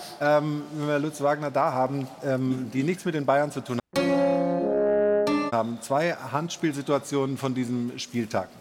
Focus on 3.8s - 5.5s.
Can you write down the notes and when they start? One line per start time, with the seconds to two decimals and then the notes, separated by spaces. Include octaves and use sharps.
3.95 F3 C#4
4.62 G#3
5.27 D4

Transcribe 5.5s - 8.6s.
haben. Zwei Handspielsituationen von diesem Spieltag.